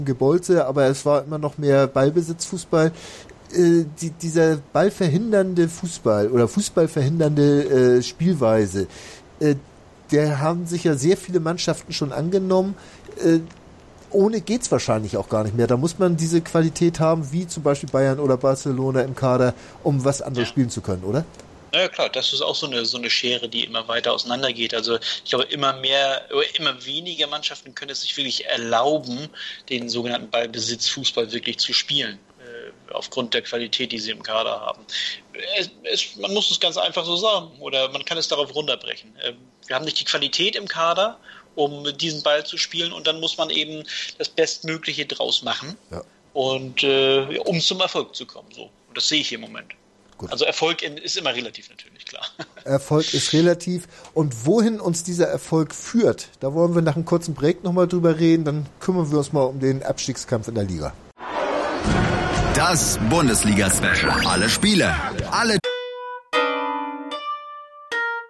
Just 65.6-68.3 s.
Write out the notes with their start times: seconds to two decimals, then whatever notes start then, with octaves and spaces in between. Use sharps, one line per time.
65.64 B4
66.33 C#4 D4 B4 D#5
67.11 D5
67.92 A#4